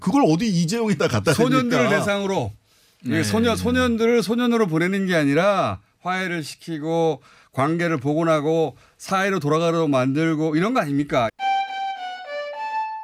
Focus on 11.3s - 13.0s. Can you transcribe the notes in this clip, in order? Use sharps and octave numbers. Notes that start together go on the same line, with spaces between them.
G5
G5
F#5
D5
A5